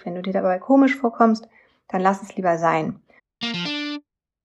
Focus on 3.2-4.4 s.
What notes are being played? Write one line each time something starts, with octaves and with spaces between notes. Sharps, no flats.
A#3
F3
D4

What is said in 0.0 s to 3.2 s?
Wenn du dir dabei komisch vorkommst, dann lass es lieber sein.